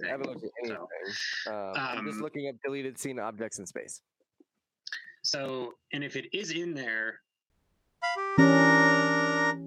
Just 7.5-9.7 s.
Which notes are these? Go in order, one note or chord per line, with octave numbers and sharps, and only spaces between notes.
F5 B5
G4
E3 C#4 D4 G4 A#4 A#5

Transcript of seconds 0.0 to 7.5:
I haven't looked at anything. So, Um, I'm just Um, looking at deleted scene objects in space. So, and if it is in there,